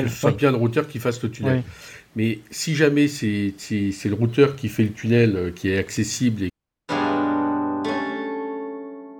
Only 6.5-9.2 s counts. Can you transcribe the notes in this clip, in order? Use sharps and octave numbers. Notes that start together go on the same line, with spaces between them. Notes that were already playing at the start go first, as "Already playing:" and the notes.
G2 B2 F#3 G#3 D4 F5
A3 C#4